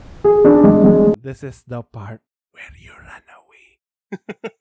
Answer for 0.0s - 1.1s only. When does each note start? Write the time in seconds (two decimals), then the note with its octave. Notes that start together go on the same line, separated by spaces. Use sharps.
0.24 G#4
0.45 D4
0.64 G#3
0.84 G#3